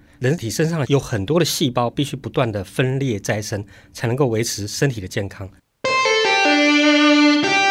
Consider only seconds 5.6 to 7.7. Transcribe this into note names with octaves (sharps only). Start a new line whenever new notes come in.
C5
A4
G4
D4
G4